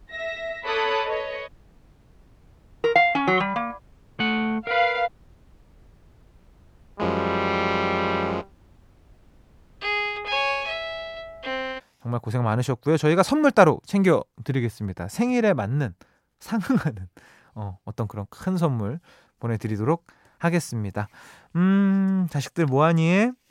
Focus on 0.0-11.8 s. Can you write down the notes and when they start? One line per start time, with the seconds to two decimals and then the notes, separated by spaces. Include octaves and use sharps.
0.11 E5 A#6
0.64 A4 C#5 B5 D6 D#6 F#6
1.06 B4 C#5 D#5
2.84 A#4
2.96 F5
3.15 C#4
3.27 F#3
3.40 G3
3.56 A#3
4.20 A3 F#5
4.67 A#4 B4 F5
7.00 F#2 F3 G3 G#3
9.81 G#4
10.26 C#5 G#5
10.67 E5
11.43 C4